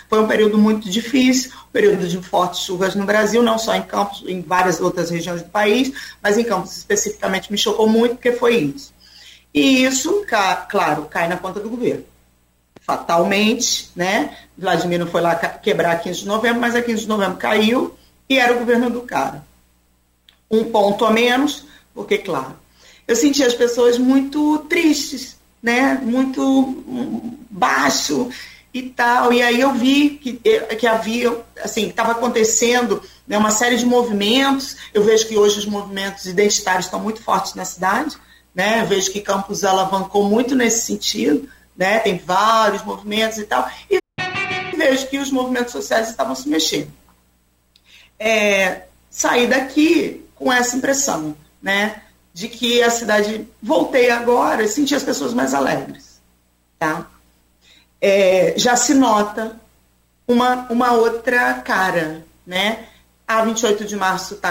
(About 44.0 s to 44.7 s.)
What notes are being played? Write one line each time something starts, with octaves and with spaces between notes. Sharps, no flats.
F#4
G4
F#4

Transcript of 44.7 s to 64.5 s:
vejo que os movimentos sociais estavam se mexendo. É, saí daqui com essa impressão, né? De que a cidade, voltei agora e senti as pessoas mais alegres, tá? É, já se nota uma, uma outra cara, né? A 28 de março está